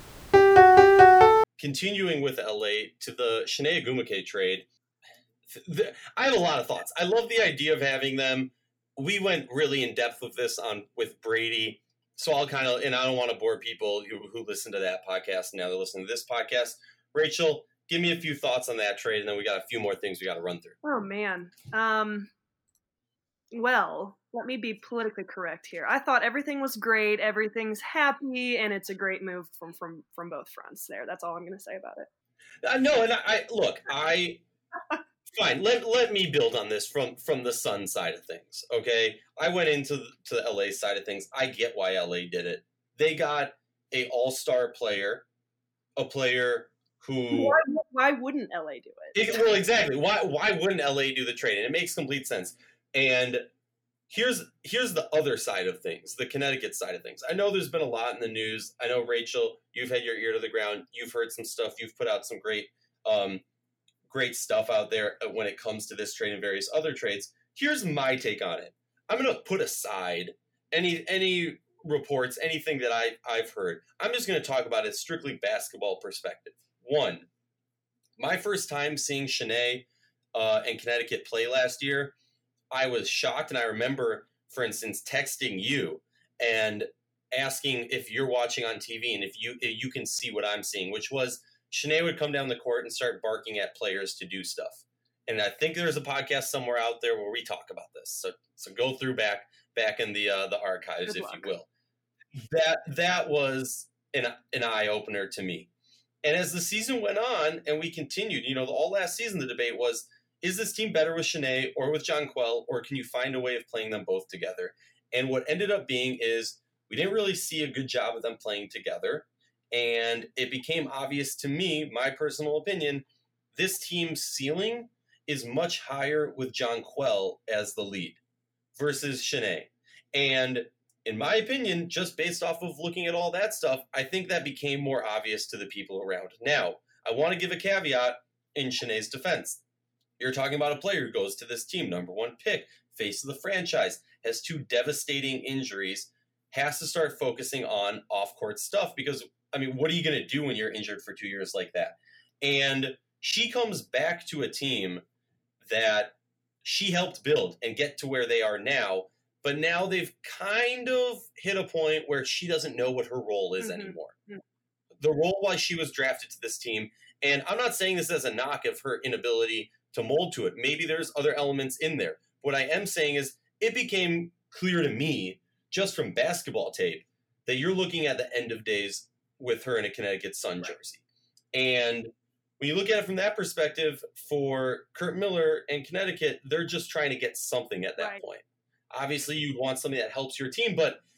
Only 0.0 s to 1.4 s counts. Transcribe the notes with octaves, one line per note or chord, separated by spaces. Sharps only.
G4
F#4
G4
F#4
A4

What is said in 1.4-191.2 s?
continuing with LA to the Chiney Ogwumike trade, the, I have a lot of thoughts. I love the idea of having them. We went really in depth with this on with Brady, so I'll kind of and I don't want to bore people who, who listen to that podcast now they're listening to this podcast. Rachel, give me a few thoughts on that trade, and then we got a few more things we got to run through. Oh man, um, well, let me be politically correct here. I thought everything was great, everything's happy, and it's a great move from from from both fronts. There, that's all I'm going to say about it. Uh, no, and I, I look, I fine. Let let me build on this from from the Sun side of things. Okay, I went into the, to the LA side of things. I get why LA did it. They got a All Star player, a player who why, why, wouldn't LA do it? it? Well, exactly. Why why wouldn't LA do the trade? And it makes complete sense. And here's here's the other side of things, the Connecticut side of things. I know there's been a lot in the news. I know Rachel, you've had your ear to the ground. You've heard some stuff. You've put out some great um, great stuff out there when it comes to this trade and various other trades. Here's my take on it. I'm going to put aside any any reports, anything that I I've heard. I'm just going to talk about it strictly basketball perspective. One, my first time seeing Chiney uh, and Connecticut play last year, I was shocked, and I remember, for instance, texting you and asking if you're watching on TV and if you if you can see what I'm seeing, which was Chiney would come down the court and start barking at players to do stuff. And I think there's a podcast somewhere out there where we talk about this. So so go through back back in the uh, the archives, if you will. That that was an an eye opener to me. And as the season went on and we continued, you know, all last season the debate was is this team better with Chiney or with Jonquel, or can you find a way of playing them both together? And what ended up being is we didn't really see a good job of them playing together. And it became obvious to me, my personal opinion, this team's ceiling is much higher with Jonquel as the lead versus Chiney. And in my opinion, just based off of looking at all that stuff, I think that became more obvious to the people around. Now, I want to give a caveat in Chiney's defense. You're talking about a player who goes to this team, number one pick, face of the franchise, has two devastating injuries, has to start focusing on off court stuff because, I mean, what are you going to do when you're injured for two years like that? And she comes back to a team that she helped build and get to where they are now. But now they've kind of hit a point where she doesn't know what her role is mm-hmm. anymore. Mm-hmm. The role why she was drafted to this team, and I'm not saying this as a knock of her inability to mold to it. Maybe there's other elements in there. What I am saying is it became clear to me just from basketball tape that you're looking at the end of days with her in a Connecticut Sun jersey. And when you look at it from that perspective, for Curt Miller and Connecticut, they're just trying to get something at that right. point. Obviously, you'd want something that helps your team, but